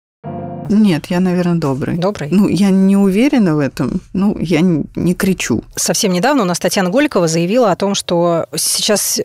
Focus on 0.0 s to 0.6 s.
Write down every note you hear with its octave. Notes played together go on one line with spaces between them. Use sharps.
G1 G2 F3 A#3
C4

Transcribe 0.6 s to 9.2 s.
Нет, я, наверное, добрый. Добрый? Ну, я не уверена в этом. Ну, я не кричу. Совсем недавно у нас Татьяна Голикова заявила о том, что сейчас